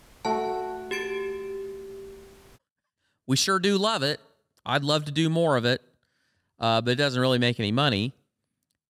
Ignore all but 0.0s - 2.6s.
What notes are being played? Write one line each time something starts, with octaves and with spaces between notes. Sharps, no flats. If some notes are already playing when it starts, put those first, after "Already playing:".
A3 F#4 A5
G4 A6 D7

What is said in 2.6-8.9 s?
We sure do love it. I'd love to do more of it, uh, but it doesn't really make any money.